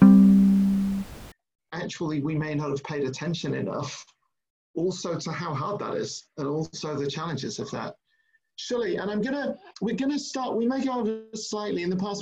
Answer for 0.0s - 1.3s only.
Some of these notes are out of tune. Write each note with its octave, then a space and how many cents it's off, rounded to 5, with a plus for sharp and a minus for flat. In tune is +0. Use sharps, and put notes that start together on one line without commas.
G3 +0 C4 -10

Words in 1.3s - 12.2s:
actually we may not have paid attention enough also to how hard that is and also the challenges of that. Shuli, and I'm gonna, we're gonna start, we may go over slightly, in the past